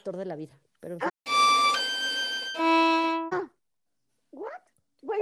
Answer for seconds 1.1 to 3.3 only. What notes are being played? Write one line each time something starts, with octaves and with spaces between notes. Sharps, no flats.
D6
G6
E4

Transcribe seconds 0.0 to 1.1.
actor de la vida. Pero en fin.